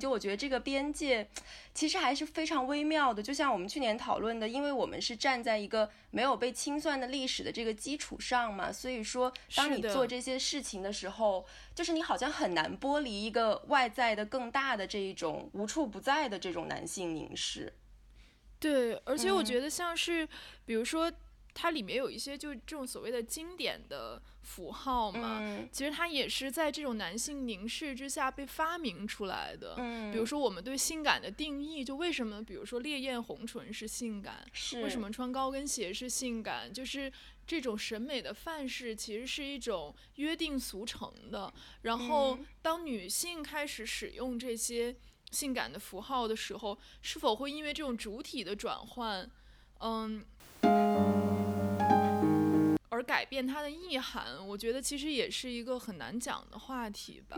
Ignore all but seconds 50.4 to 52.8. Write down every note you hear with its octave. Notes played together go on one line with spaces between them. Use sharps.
G#3 F5
G2
G2
G2
G#5
G#3 G5
D#3
D#3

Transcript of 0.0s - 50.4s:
就我觉得这个边界其实还是非常微妙的。就像我们去年讨论的，因为我们是站在一个没有被清算的历史的这个基础上嘛，所以说，当你做这些事情的时候，就是你好像很难剥离一个外在的更大的这一种无处不在的这种男性凝视。对，而且我觉得像是，比如说。它里面有一些就这种所谓的经典的符号嘛，其实它也是在这种男性凝视之下被发明出来的。嗯，比如说我们对性感的定义，就为什么比如说烈焰红唇是性感，为什么穿高跟鞋是性感，就是这种审美的范式其实是一种约定俗成的。然后当女性开始使用这些性感的符号的时候，是否会因为这种主体的转换，嗯？